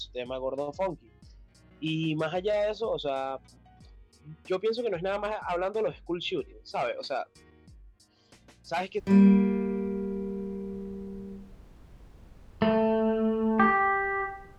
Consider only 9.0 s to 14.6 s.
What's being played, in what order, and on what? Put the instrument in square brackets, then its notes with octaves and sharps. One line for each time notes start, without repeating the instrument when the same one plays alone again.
[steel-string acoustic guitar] G3 A#3
[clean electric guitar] A3
G4